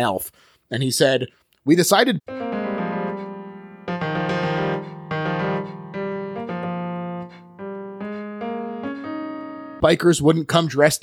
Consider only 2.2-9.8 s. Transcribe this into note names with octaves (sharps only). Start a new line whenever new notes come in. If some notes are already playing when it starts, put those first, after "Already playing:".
C4
A#3
G#3
G3
F3
G3
F3
D#3
F3
F3
D#3
G3
D#3
F3
G3
G3
A#3
F3
F3
G3
G#3
A#3
C#4
D#4